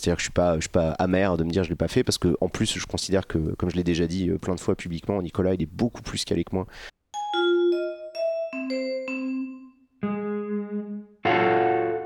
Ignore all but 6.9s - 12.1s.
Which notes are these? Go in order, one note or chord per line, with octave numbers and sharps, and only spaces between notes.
G#5
F4
D#5
E5
C4
C5
C4
G#3
F4 F#4 A4 C#5 F5 F#5